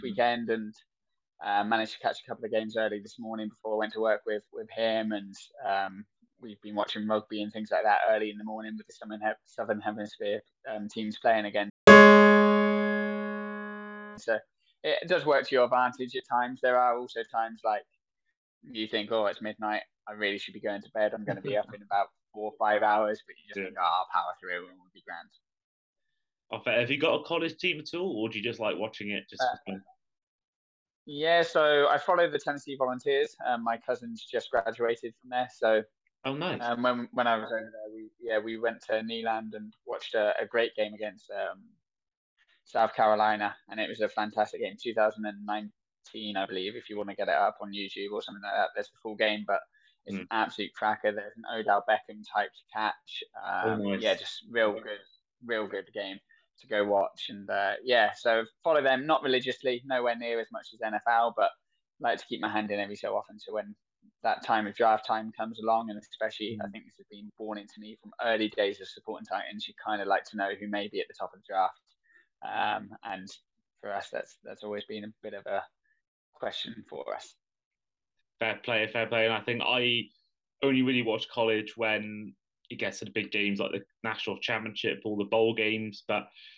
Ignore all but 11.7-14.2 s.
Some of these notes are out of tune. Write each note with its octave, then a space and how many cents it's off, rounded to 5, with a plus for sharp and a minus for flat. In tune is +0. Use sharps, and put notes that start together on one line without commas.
G#3 +0 C#5 +0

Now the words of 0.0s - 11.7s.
weekend, and uh, managed to catch a couple of games early this morning before I went to work with with him, and um, we've been watching rugby and things like that early in the morning with the Southern, Southern Hemisphere um, teams playing again.